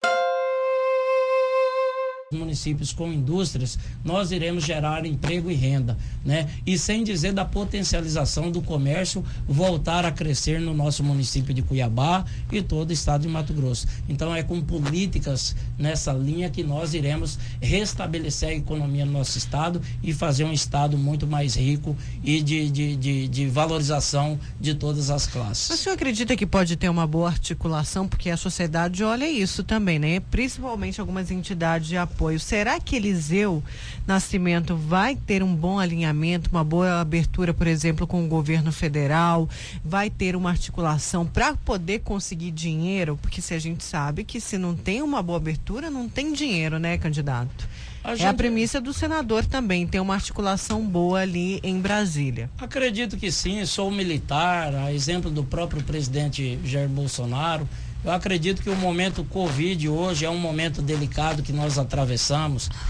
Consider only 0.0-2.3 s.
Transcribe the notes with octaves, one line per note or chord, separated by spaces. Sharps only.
C5 F5